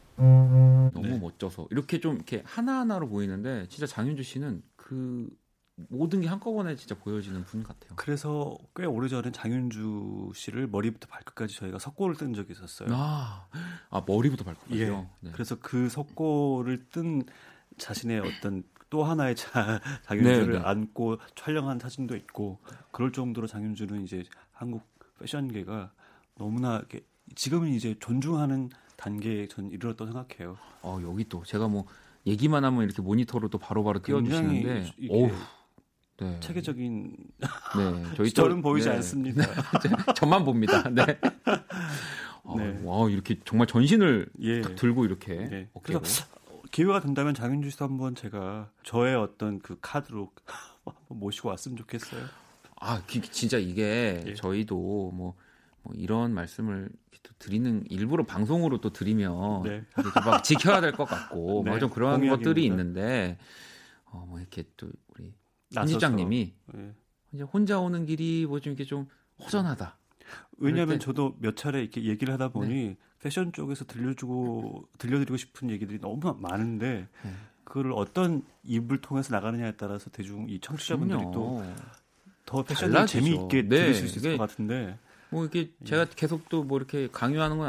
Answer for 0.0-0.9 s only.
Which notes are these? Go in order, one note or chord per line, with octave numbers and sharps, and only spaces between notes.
C3
C3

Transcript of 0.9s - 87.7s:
너무 네. 멋져서 이렇게 좀 이렇게 하나하나로 보이는데 진짜 장윤주 씨는 그 모든 게 한꺼번에 진짜 보여지는 분 같아요. 그래서 꽤 오래전에 장윤주 씨를 머리부터 발끝까지 저희가 석고를 뜬 적이 있었어요. 아, 아 머리부터 발끝까지요? 예. 네. 그래서 그 석고를 뜬 자신의 어떤 또 하나의 자, 장윤주를 네, 네. 안고 촬영한 사진도 있고 그럴 정도로 장윤주는 이제 한국 패션계가 너무나 이렇게 지금은 이제 존중하는 단계에 전 이르렀다고 생각해요. 어, 여기 또 제가 뭐 얘기만 하면 이렇게 모니터로 또 바로바로 띄워주시는데, 어우, 네. 체계적인. 네, 저희 저는 보이지 네. 않습니다. 저만 봅니다. 네. 어, 네. 와, 이렇게 정말 전신을 예. 들고 이렇게. 네. 그래서 기회가 된다면 장윤주 씨도 한번 제가 저의 어떤 그 카드로 모시고 왔으면 좋겠어요. 아, 진짜 이게 예. 저희도 뭐, 뭐 이런 말씀을 또 드리는 일부러 방송으로 또 드리면 네. 막 지켜야 될것 같고 네. 뭐좀 그런 공약입니다. 것들이 있는데 어, 뭐 이렇게 또 우리 편집장님이 네. 이제 혼자 오는 길이 뭐좀 이렇게 좀 허전하다. 왜냐하면 저도 몇 차례 이렇게 얘기를 하다 보니 네. 패션 쪽에서 들려주고 들려드리고 싶은 얘기들이 너무 많은데 네. 그걸 어떤 입을 통해서 나가느냐에 따라서 대중 이 청취자분들이 또더 패션을 재미있게 네. 들으실 수 있을 것 같은데 뭐 이렇게 제가 계속 또뭐 이렇게 강요하는 건